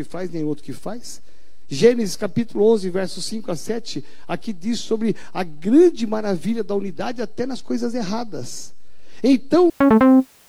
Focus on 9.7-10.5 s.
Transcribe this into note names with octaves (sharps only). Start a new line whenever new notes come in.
C#4
A3
C4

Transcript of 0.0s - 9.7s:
faz, nem outro que faz. Gênesis capítulo 11, versos 5 a 7, aqui diz sobre a grande maravilha da unidade até nas coisas erradas. Então